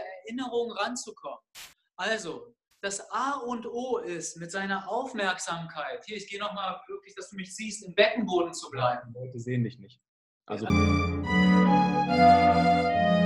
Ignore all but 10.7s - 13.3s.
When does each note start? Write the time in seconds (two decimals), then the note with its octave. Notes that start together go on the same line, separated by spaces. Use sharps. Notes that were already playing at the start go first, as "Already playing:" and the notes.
Already playing: F2 D3 F3 G#3 D6
11.25 D2 D3 F#3 B3 B5
11.67 G#5
12.08 F2 F3 B3 D4 F5
12.51 F5
12.91 F#2 F3 G#3 D#5